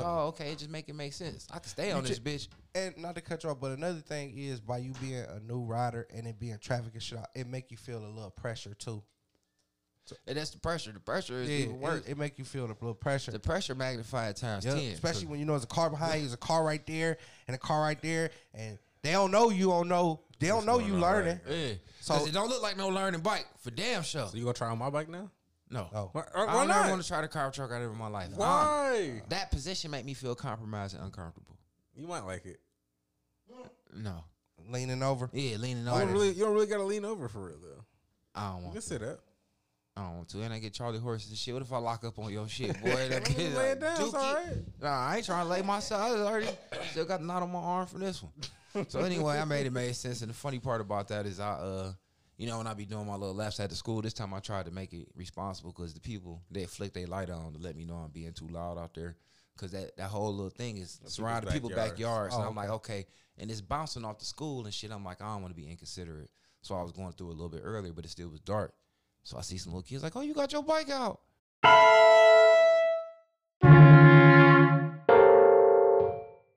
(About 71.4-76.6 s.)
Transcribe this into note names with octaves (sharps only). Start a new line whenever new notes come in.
A4 E5 F5 B5
D3 D#3 C#4 F4
G4 A4 A#4 C5 C#5 F5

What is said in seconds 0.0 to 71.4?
oh, okay, it just make it make sense. I can stay on this ju- bitch. And not to cut you off, but another thing is by you being a new rider and it being traffic and shit, it make you feel a little pressure too. And that's the pressure. The pressure is Yeah, even worse. it, it make you feel the little pressure. the pressure magnified times Yep, 10. Especially when you know there's a car behind you, there's a car right there, and a car right there, and they don't know you don't know. They don't know you on, learning. Yeah. So- So it don't look like no learning bike for damn sure. So you gonna try on my bike now? No. Oh. Why, I why don't not? ever want to try to car truck out of my life. I Why? don't- that position make me feel compromised and uncomfortable. You might like it. No. Leaning over. Yeah, leaning You don't over. really, you don't really gotta lean over for real though. I don't You want can to. sit up. I don't want to. And I get Charlie horses and shit. What if I lock up on your shit, boy? That Lay kid, it down, it's Dookie. all right. Nah, I ain't trying to lay myself. I already still got the knot on my arm from this one. So anyway, I made it made sense. And the funny part about that is I uh you know, when I be doing my little laps at the school, this time I tried to make it responsible because the people they flick their light on to let me know I'm being too loud out there. Cause that, that whole little thing is surrounding people's backyards. backyards. Oh, and I'm like, okay. And it's bouncing off the school and shit. I'm like, I don't want to be inconsiderate. So I was going through a little bit earlier, but it still was dark. So I see some little kids like, oh, you got your bike out.